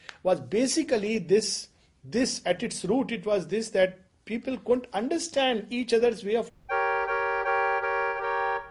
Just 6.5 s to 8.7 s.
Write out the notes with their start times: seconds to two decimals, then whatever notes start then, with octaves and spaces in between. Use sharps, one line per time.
6.69 G4 A#4 C#5 G5
7.07 G4 A#4 C#5 G5
7.44 G4 A#4 C#5 G5
7.82 G4 A#4 C#5 G5
8.19 G4 A#4 C#5 G5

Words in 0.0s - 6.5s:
was basically this. This at its root, it was this that people couldn't understand each other's way of